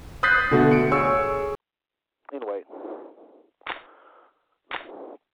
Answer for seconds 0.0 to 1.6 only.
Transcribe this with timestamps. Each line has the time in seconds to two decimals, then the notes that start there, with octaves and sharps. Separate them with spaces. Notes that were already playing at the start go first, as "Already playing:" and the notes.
0.23 D#6 F#6 G6 A6 B6 C7
0.51 B2 D3 A3 F#4 A4
0.71 C#7 D7
0.91 G#4 C#5 C#6 E6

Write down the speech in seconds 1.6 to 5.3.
Anyway.